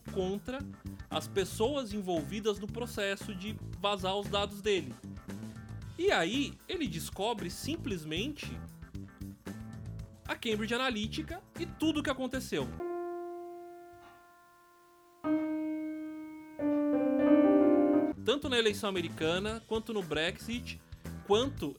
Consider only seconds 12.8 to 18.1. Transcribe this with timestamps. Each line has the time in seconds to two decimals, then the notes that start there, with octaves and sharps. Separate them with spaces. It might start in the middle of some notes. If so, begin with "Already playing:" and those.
Already playing: F4
15.24 D#4
16.59 D4
16.93 C4
17.19 D4
17.26 D#4
17.44 G4
17.60 F4
17.77 F4
17.93 D#4